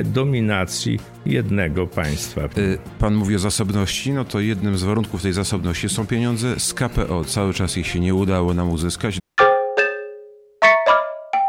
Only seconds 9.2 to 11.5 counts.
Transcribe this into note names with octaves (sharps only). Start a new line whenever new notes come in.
G#4 C5 G5 D6 F6 A6
G#4 C#5 G6 A6 E7
E5 A#5 C#6 A6 B6 C#7
C#5 D#5 B5 D6 F6
G5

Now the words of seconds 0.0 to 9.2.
dominacji jednego państwa. Y, pan mówi o zasobności, no to jednym z warunków tej zasobności są pieniądze z KPO. Cały czas ich się nie udało nam uzyskać.